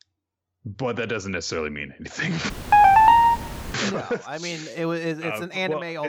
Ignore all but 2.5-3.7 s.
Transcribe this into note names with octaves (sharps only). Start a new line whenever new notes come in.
G#5
G5
A5
A#5